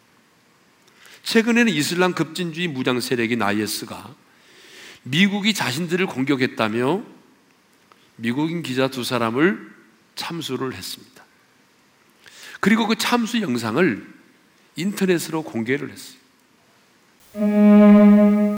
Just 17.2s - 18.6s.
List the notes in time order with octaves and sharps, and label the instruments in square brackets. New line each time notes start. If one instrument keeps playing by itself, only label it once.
[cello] G#3